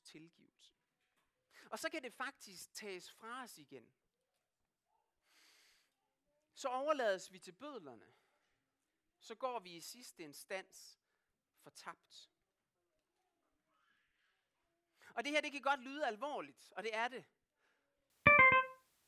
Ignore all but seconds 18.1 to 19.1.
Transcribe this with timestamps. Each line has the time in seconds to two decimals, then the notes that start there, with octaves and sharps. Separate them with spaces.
18.27 D5
18.39 C5
18.52 C5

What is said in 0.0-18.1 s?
tilgivelse. Og så kan det faktisk tages fra os igen. Så overlades vi til bødlerne. Så går vi i sidste instans fortabt. Og det her, det kan godt lyde alvorligt, og det er det.